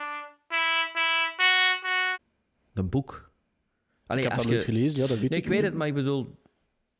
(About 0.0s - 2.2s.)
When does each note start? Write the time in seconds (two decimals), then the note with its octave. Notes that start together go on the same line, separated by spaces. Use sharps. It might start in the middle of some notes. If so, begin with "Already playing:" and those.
Already playing: D4
0.52 E4
0.96 E4
1.39 F#4
1.84 F#4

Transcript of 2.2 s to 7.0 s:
Een boek. Allee, Ik heb dat nooit je- gelezen, ja, dat weet Nee, ik ik weet niet. het, maar ik bedoel...